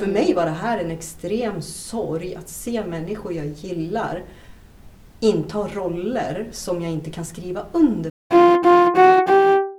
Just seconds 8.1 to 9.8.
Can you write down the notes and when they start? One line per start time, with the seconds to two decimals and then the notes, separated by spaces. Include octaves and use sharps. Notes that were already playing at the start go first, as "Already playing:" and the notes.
8.33 F4
8.65 F4
8.96 F#4
9.29 G4